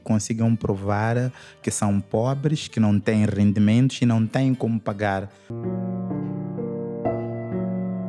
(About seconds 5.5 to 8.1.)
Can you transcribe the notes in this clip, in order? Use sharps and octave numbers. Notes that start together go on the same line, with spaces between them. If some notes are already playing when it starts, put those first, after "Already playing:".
Already playing: A#2
F#3
D3
A#3
A#2 E5
F#3